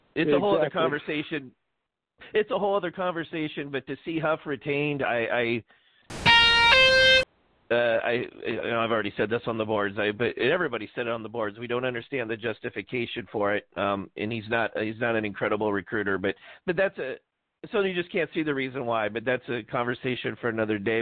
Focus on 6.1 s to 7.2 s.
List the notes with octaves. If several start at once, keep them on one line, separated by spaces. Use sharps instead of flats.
A#4
C5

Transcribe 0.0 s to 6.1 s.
it's exactly. a whole other conversation. It's a whole other conversation, but to see Huff retained, I I